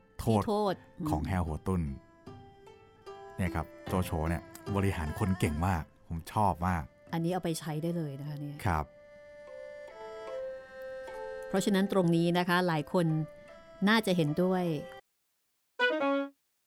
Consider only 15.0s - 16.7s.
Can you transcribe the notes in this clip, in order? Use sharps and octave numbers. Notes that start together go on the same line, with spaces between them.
B4
D#4
C#4